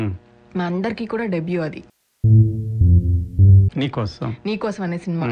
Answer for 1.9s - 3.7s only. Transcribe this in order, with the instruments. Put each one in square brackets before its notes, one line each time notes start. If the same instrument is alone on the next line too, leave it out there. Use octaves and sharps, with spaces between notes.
[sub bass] A2
F2
G2